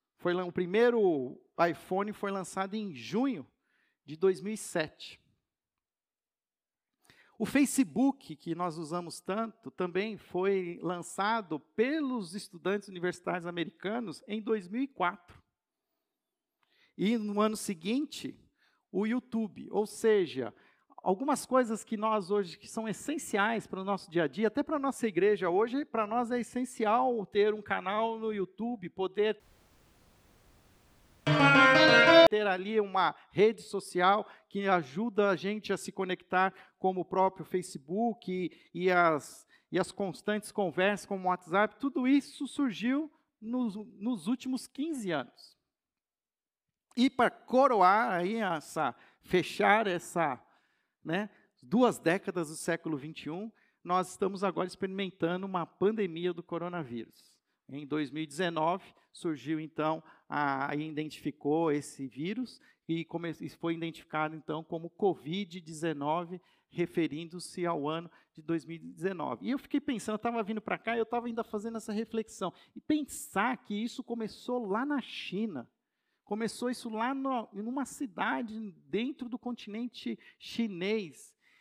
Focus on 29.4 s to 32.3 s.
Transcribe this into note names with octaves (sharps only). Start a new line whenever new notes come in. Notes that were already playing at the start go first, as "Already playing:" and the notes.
D3
C#4
C4
D#4
A#3
E4